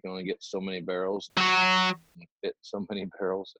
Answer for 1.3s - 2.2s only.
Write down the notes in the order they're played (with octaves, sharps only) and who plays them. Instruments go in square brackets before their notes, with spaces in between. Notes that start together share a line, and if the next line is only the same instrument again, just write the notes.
[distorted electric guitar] F#3 F#4